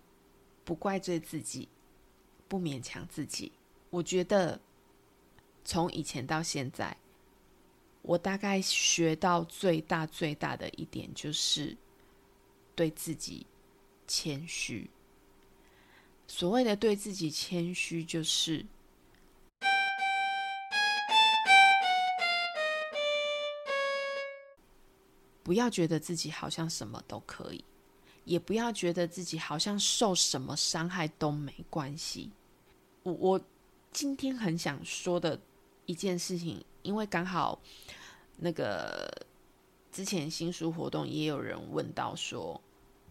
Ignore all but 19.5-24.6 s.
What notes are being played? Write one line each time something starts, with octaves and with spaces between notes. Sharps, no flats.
G5
G5
G#5
A5
G5
F#5
F5
D#5
D5
C#5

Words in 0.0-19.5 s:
不怪罪自己，不勉强自己。我觉得从以前到现在。我大概学到最大最大的一点就是对自己谦虚。所谓的对自己谦虚，就是